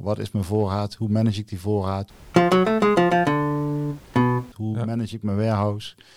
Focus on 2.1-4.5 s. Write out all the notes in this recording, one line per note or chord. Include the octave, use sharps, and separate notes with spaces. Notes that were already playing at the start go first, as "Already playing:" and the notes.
F3
F#3
A3
G#3
F3
F3
D3
B2